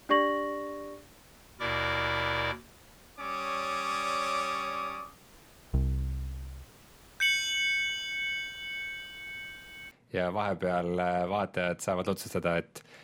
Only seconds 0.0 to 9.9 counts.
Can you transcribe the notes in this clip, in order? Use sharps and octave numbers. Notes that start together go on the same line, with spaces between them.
D4 G4 D5 C#6 A#6 F#7
D#2 B2 E4 A#4 D5 D6
G3 C#4 C#5 D5 D6 D#6
C2
G6 C#7 F#7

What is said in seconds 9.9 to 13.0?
Ja vahepeal äh, vaatajad saavad otsustada, et